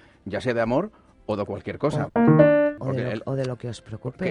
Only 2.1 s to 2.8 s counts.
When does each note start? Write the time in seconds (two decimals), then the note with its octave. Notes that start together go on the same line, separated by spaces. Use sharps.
2.16 A#3
2.27 D#3
2.39 D4